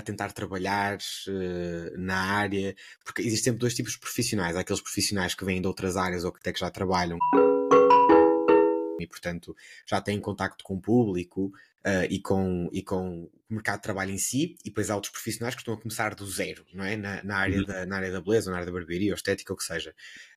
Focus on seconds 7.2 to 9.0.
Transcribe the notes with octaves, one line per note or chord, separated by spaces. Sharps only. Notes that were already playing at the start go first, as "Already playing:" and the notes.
Already playing: B5
C#4 G#4 B4
C#4 G#4 B4 C#6
B5
E4 G#4 B4 G#5
E4 G#4 B4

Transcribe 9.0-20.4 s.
e, portanto, já têm contacto com o público uh, e, com, e com o mercado de trabalho em si, e depois há outros profissionais que estão a começar do zero, não é? Na, na área, uhum. da, na área da beleza, na área da barbearia, ou estética, ou o que seja.